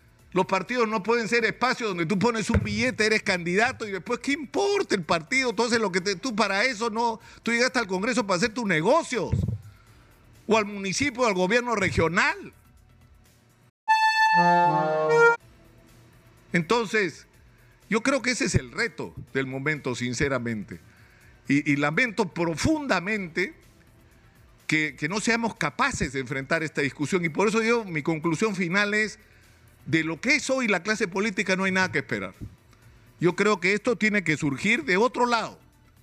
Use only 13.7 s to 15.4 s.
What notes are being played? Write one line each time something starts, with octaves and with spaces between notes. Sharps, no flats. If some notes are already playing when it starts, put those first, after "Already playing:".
A5
F3
D#3
A#4